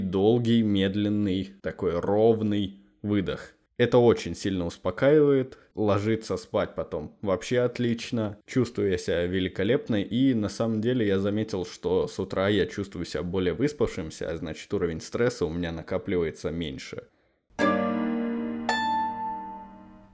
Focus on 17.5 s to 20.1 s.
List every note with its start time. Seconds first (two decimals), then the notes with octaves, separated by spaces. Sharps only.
17.59 G#2 G3 A#3 D4 C#5 D5
18.69 A5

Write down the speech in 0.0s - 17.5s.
долгий, медленный, такой ровный выдох. Это очень сильно успокаивает, ложиться спать потом вообще отлично, чувствую я себя великолепно, и на самом деле я заметил, что с утра я чувствую себя более выспавшимся, а значит уровень стресса у меня накапливается меньше.